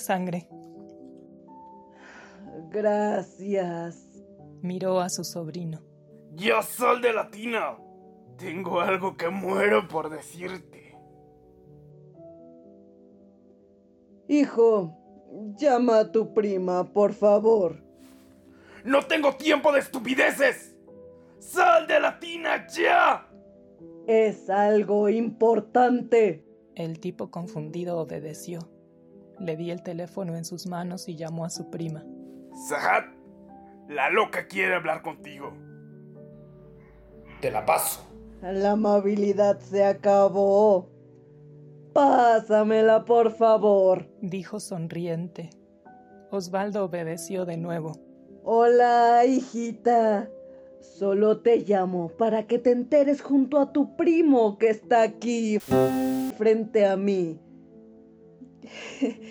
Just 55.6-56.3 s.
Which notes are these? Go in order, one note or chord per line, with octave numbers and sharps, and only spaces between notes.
C3 C4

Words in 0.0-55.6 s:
sangre. Gracias. Miró a su sobrino. ¡Yo soy de Latina! Tengo algo que muero por decirte. Hijo, llama a tu prima, por favor. ¡No tengo tiempo de estupideces! ¡Sal de la tina ya! Es algo importante. El tipo confundido obedeció. Le di el teléfono en sus manos y llamó a su prima. Sahat, la loca quiere hablar contigo. Te la paso. La amabilidad se acabó. Pásamela, por favor, dijo sonriente. Osvaldo obedeció de nuevo. Hola, hijita. Solo te llamo para que te enteres junto a tu primo que está aquí